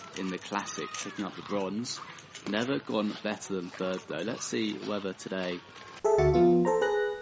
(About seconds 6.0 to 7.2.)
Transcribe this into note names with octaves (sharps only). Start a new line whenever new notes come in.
G#4 A4 E5
D2 F#4 E5 A6 C#7
F3 B3 F4
A4 C5 A#5
G#4 B4 F#6 A#6